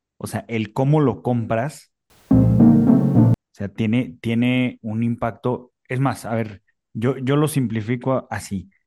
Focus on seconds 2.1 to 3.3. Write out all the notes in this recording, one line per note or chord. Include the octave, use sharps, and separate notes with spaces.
C2 A#2 F3 G#3 C4
D3 F#3 A#3 D#4
C#3 F#3 A3 C4
A#2 F3 A3 D4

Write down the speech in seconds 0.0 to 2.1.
o sea, el cómo lo compras,